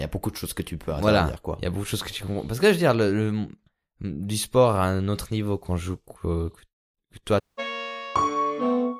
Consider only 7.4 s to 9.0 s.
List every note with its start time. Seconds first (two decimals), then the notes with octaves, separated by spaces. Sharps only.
7.59 A#3 C#5
8.16 D3 C#6
8.59 A3 B3 C4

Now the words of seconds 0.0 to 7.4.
il y a beaucoup de choses que tu peux Voilà. interdire, quoi. Il y a beaucoup de choses que tu comprends. Parce que je veux dire, le, le- du sport à un autre niveau qu'on joue, que, que toi